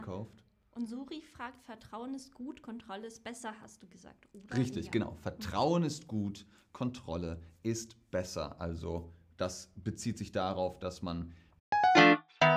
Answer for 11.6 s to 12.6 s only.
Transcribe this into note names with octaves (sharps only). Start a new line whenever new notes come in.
G#5
F#5
F3 A3 D4 F4
D#3 B3 E5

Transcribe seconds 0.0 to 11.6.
gekauft. Und Suri fragt, Vertrauen ist gut, Kontrolle ist besser, hast du gesagt. Oder Richtig, ja. genau. Vertrauen ist gut, Kontrolle ist besser. Also das bezieht sich darauf, dass man